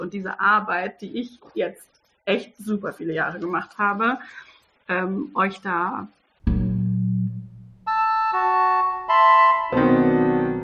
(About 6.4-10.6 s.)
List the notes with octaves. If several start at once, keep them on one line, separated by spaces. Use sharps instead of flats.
A#2 F#3
A5 E6
F#4 A5
E5 A5 B5 C6
B1 B2 D#3 B3 C4 D4 F#4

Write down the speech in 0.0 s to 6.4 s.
Und diese Arbeit, die ich jetzt echt super viele Jahre gemacht habe, ähm, euch da